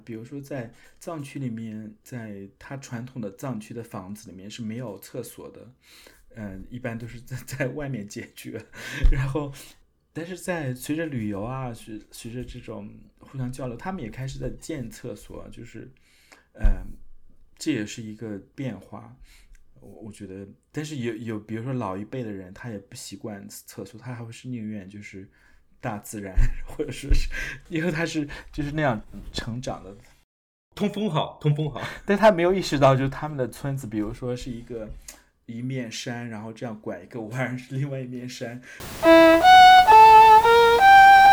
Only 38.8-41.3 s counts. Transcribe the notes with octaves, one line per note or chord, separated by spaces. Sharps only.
E4
F#5
A4
A#4
G5